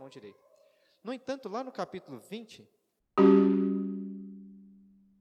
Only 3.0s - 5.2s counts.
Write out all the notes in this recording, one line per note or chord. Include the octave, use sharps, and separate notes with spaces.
G3 C#4 F#4 G4